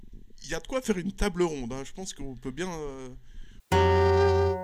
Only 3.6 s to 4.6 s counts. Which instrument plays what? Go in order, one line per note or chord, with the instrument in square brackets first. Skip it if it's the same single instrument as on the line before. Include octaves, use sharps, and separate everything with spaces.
[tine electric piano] F2 [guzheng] F#3 [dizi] G4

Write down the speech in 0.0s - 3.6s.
Il y a de quoi faire une table ronde. hein. Je pense qu'on peut bien. euh,